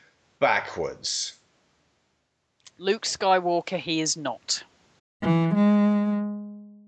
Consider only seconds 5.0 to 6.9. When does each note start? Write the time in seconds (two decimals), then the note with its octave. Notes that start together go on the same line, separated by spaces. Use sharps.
5.23 E3
5.54 G#3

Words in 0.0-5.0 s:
backwards. Luke Skywalker, he is not.